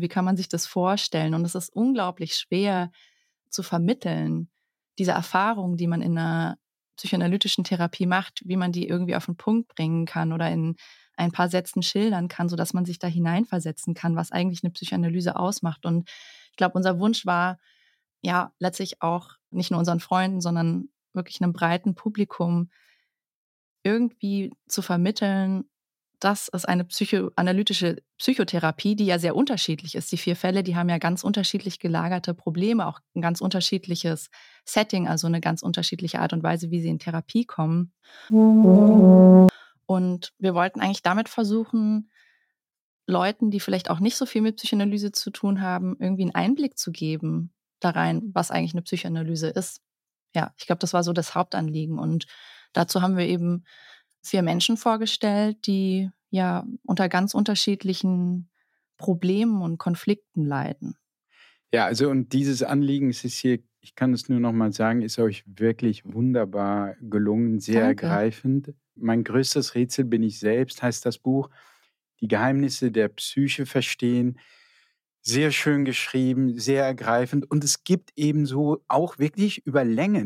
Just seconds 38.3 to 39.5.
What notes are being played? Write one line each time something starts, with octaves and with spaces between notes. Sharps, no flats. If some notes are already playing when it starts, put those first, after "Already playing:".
A3
F#3
G#3
A3
F#3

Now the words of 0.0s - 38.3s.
Wie kann man sich das vorstellen? Und es ist unglaublich schwer zu vermitteln, diese Erfahrung, die man in einer psychoanalytischen Therapie macht, wie man die irgendwie auf den Punkt bringen kann oder in ein paar Sätzen schildern kann, so dass man sich da hineinversetzen kann, was eigentlich eine Psychoanalyse ausmacht. Und ich glaube, unser Wunsch war, ja, letztlich auch nicht nur unseren Freunden, sondern wirklich einem breiten Publikum irgendwie zu vermitteln, das ist eine psychoanalytische Psychotherapie, die ja sehr unterschiedlich ist. Die vier Fälle, die haben ja ganz unterschiedlich gelagerte Probleme, auch ein ganz unterschiedliches Setting, also eine ganz unterschiedliche Art und Weise, wie sie in Therapie kommen.